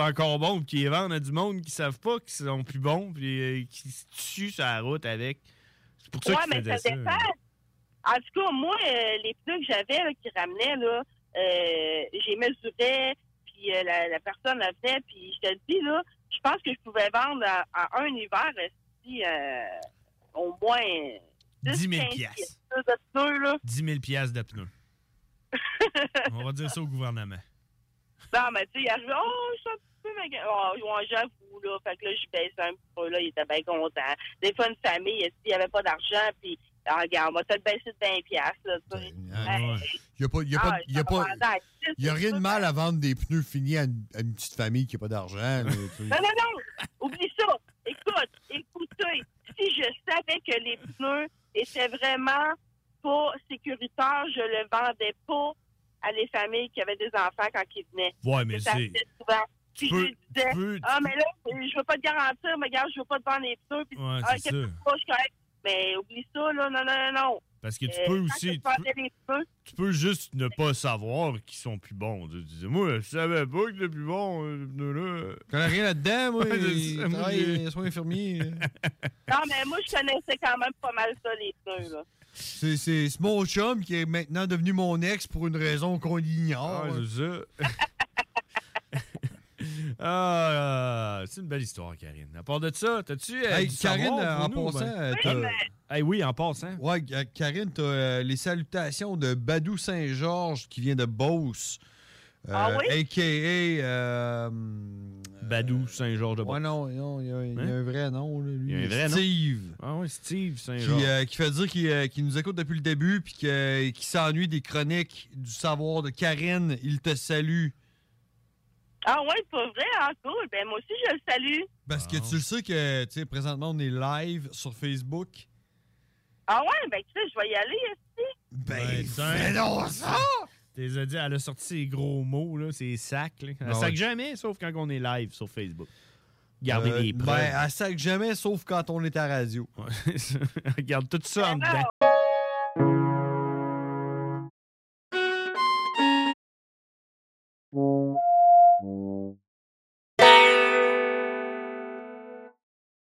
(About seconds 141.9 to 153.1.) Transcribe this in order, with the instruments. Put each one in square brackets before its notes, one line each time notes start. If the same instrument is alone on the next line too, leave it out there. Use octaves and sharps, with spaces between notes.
[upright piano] C#5 D#5 G#5
C#3 E3
[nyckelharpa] F#4
C6
C#4 A#5
[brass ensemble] C#3
F5
G2
[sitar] A3 B3 [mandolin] G4 A#5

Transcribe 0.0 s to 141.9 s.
encore bons, puis qui les vendent à du monde qui savent pas qu'ils sont plus bons, puis euh, qui se tuent sur la route avec. C'est pour ça ouais, qu'il mais faisait ça ça. En tout cas, moi, euh, les pneus que j'avais qui ramenaient, là, euh, j'ai mesuré, puis euh, la, la personne la venait, puis je te le dis, là, je pense que je pouvais vendre à, à un hiver si, euh, au moins 10 000 15 piastres. de pneus, là. 10 000 piastres de pneus. On va dire ça au gouvernement. Non, mais tu sais, il arrivait, oh, je suis un petit peu magasin. Oh, j'avoue, là. Fait que là, je baissais un peu, là, il était bien content. Des fois, une famille, s'il n'y avait pas d'argent, puis, ah, regarde, on va te le baisser de 20 piastres, là, tu sais. Hey, Il n'y a pas, y a ah, pas, y a ça pas, va vendre à 10, y a rien de mal à vendre des pneus finis à une, à une petite famille qui n'a pas d'argent. Non, non, non! Oublie ça! Écoute, écoutez, si je savais que les pneus étaient vraiment pas sécuritaires, je le vendais pas à les familles qui avaient des enfants quand ils venaient. Ouais, mais c'est-. Puis peux- je disais, tu peux- ah, mais là, je veux pas te garantir, mais regarde, je veux pas te vendre les pneus. Puis, Ouais, ah, c'est ça. Je correct. Mais oublie ça, là, non, non, non, non. Parce que tu Euh, peux aussi- Tu peux juste ne pas savoir qu'ils sont plus bons. Tu disais, moi, je savais pas qu'ils étaient plus bons, euh, pneu-là. Je connais rien là-dedans, moi. Ouais, c'est Il ça, moi, travaille, j'ai- il est soin infirmier. non, mais moi, je connaissais quand même pas mal ça, les pneus, là. C'est c'est- c'est mon chum qui est maintenant devenu mon ex pour une raison qu'on ignore. Ah, c'est ça. Ah, c'est une belle histoire, Karine. À part de ça, t'as-tu. euh, Hey, Karine, pour en nous, passant, ben? euh, t'as- Hey, oui, en passant. Ouais, euh, Karine, t'as euh, les salutations de Badou Saint-Georges qui vient de Beauce. Euh, Ah oui? A.K.A. euh, Badou Saint-Georges de Beauce. Ouais, non, non, il y a, il y a un vrai nom, là, lui. Il y a un vrai nom? Steve. Ah oui, Steve Qui, Saint-Georges. euh, qui fait dire qu'il euh, nous écoute depuis le début puis qu'il s'ennuie des chroniques du savoir de Karine. Il te salue. Ah ouais, c'est pas vrai, ah cool. Ben moi aussi, je le salue. Parce que tu le sais que, tu sais, présentement, on est live sur Facebook. Ah ouais, ben tu sais, je vais y aller ici. Ben, fais donc ça! T'es a dit, elle a sorti ses gros mots, là, ses sacs. Là. Elle Ah sac ouais. jamais, sauf quand on est live sur Facebook. Gardez Euh, les preuves. Ben, elle sac jamais, sauf quand on est à radio. Regarde tout ça en Ben dedans.